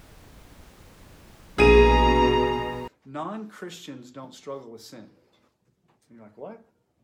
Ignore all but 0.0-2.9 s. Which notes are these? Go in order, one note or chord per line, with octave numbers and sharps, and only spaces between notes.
A#1 B2 G#4 A#5 D#7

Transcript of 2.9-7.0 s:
non Christians don't struggle with sin. And you're like, what?